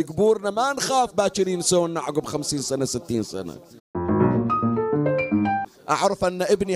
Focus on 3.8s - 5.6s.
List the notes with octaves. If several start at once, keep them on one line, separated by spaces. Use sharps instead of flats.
F2
G#1
B1
A#2
D#6
A#2
A4
D3
C5
D7
G#2
G5